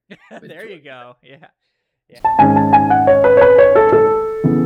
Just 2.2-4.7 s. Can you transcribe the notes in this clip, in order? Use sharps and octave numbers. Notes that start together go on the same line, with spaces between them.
A5
G#2 D#3 G#3 C#4 G#5
A5
G#5
F#5
C#5
B4
C#5
B4
C#5
A4
A4
C#3 E3 B3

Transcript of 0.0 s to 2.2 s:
there you go. Yeah. Yeah.